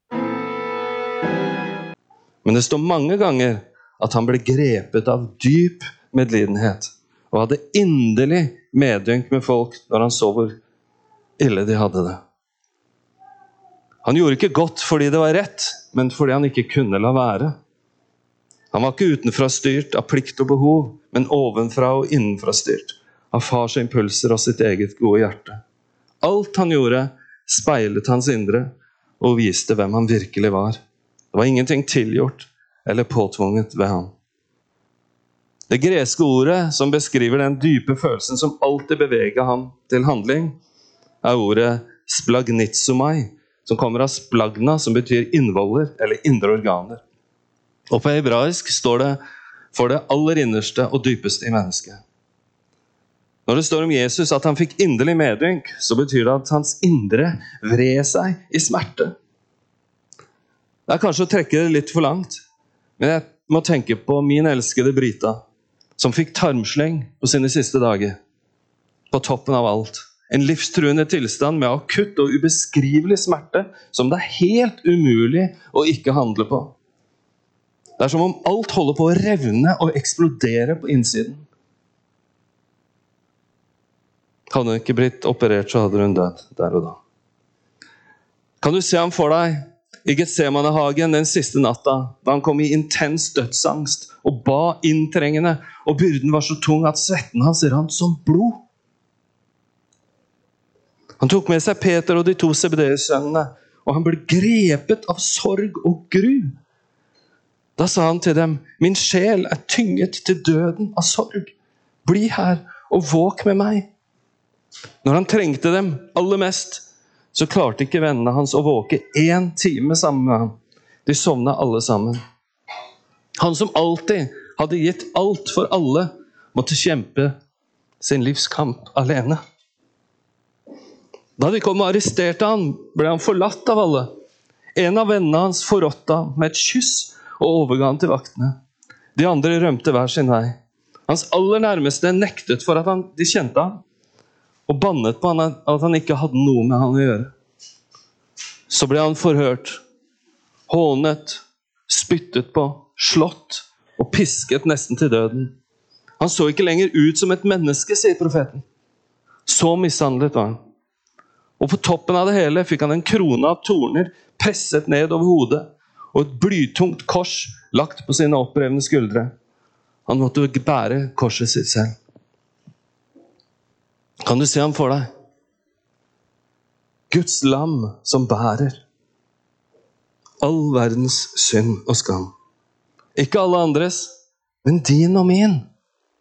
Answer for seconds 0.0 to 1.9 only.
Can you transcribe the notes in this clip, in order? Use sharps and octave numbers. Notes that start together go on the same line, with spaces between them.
A#2 E3 B3 C4 A4
D#3 E3 G3 C4 G#5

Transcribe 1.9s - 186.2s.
Men det står mange ganger at han ble grepet av dyp medlidenhet og hadde inderlig medynk med folk når han så hvor ille de hadde det. Han gjorde ikke godt fordi det var rett, men fordi han ikke kunne la være. Han var ikke utenfra styrt av plikt og behov, men ovenfra og innenfra styrt av fars impulser og sitt eget gode hjerte. Alt han gjorde, speilet hans indre og viste hvem han virkelig var. Det var ingenting tilgjort eller påtvunget ved ham. Det greske ordet som beskriver den dype følelsen som alltid beveger ham til handling, er ordet splagnitsomai, som kommer av splagna, som betyr innvoller eller indre organer. Og på hebraisk står det for det aller innerste og dypeste i mennesket. Når det står om Jesus at han fikk inderlig medynk, så betyr det at hans indre vred seg i smerte. Det er kanskje å trekke det litt for langt, men jeg må tenke på min elskede Brita, som fikk tarmsleng på sine siste dager. På toppen av alt. En livstruende tilstand med akutt og ubeskrivelig smerte som det er helt umulig å ikke handle på. Det er som om alt holder på å revne og eksplodere på innsiden. Hadde hun ikke blitt operert, så hadde hun dødd der og da. Kan du se ham for deg i Getsemanehagen den siste natta, da han kom i intens dødsangst og ba inntrengende, og byrden var så tung at svetten hans rant som blod? Han tok med seg Peter og de to CBD-sønnene, og han ble grepet av sorg og gru. Da sa han til dem, min sjel er tynget til døden av sorg. Bli her og våk med meg. Når han trengte dem aller mest, så klarte ikke vennene hans å våke én time sammen med ham. De sovna alle sammen. Han som alltid hadde gitt alt for alle, måtte kjempe sin livskamp alene. Da de kom og arresterte han, ble han forlatt av alle. En av vennene hans forrådte ham med et kyss og overga ham til vaktene. De andre rømte hver sin vei. Hans aller nærmeste nektet for at han, de kjente ham, og bannet på han at han ikke hadde noe med han å gjøre. Så ble han forhørt, hånet, spyttet på, slått og pisket nesten til døden. Han så ikke lenger ut som et menneske, sier profeten. Så mishandlet var han. Og på toppen av det hele fikk han en krone av torner presset ned over hodet og et blytungt kors lagt på sine opprevne skuldre. Han måtte bære korset sitt selv. Kan du se ham for deg? Guds lam som bærer all verdens synd og skam. Ikke alle andres, men din og min.